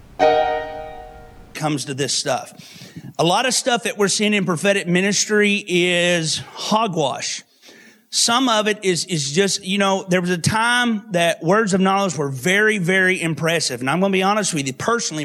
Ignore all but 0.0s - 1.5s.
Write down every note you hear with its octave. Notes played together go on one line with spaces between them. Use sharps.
A#4 D#5 F#5 G5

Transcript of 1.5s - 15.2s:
comes to this stuff. A lot of stuff that we're seeing in prophetic ministry is hogwash. Some of it is, is just, you know, there was a time that words of knowledge were very, very impressive. And I'm going to be honest with you, personally,